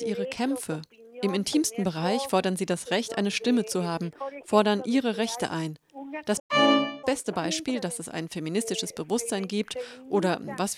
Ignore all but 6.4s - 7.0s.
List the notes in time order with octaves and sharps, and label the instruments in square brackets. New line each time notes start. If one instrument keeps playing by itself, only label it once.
[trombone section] D3 A3 C#4 E4 [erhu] D5